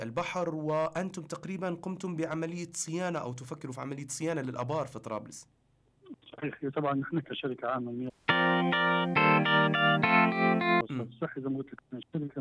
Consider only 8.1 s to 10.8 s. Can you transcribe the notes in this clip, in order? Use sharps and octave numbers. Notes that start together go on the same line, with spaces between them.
F3 C4 A#4 D5
A#4 D5
D#3 G3 A#3 A4 C5
A#4 D5
D5 F5
F3 A3 C4 F4 A4
G4
F4